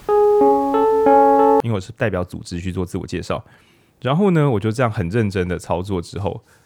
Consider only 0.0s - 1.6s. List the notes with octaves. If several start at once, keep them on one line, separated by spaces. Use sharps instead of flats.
G#4
C#4
A4
C#4
A4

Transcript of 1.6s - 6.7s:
因为我是代表组织去做自我介绍，然后呢，我就这样很认真的操作之后，